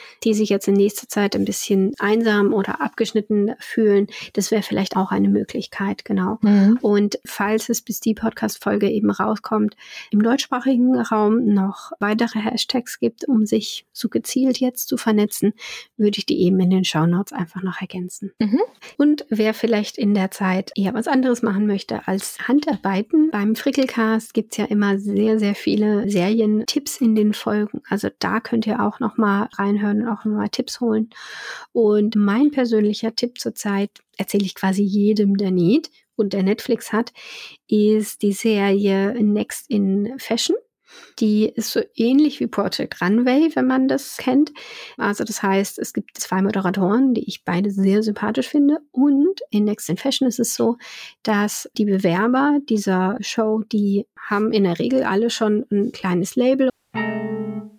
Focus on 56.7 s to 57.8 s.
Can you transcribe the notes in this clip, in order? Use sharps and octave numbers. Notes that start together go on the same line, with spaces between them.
C3 G#3 A3 A4 A#5